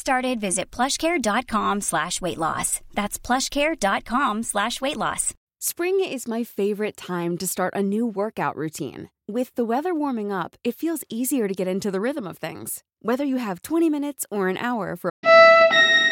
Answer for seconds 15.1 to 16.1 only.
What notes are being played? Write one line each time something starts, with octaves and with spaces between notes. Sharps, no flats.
E5
A#6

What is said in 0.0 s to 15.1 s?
started, visit plushcare.com slash weight loss. That's plushcare.com slash weight loss. Spring is my favorite time to start a new workout routine. With the weather warming up, it feels easier to get into the rhythm of things. Whether you have 20 minutes or an hour for